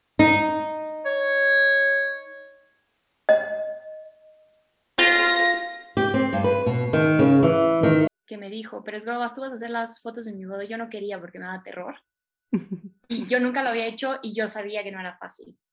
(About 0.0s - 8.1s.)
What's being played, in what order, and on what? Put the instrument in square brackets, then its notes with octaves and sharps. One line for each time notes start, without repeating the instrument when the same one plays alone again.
[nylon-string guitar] D#4
[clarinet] C#5
[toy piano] D#5
[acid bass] F4 [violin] A#6
[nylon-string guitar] G4
C4
G2
B4
B2
D#3
C#3
E3
D#3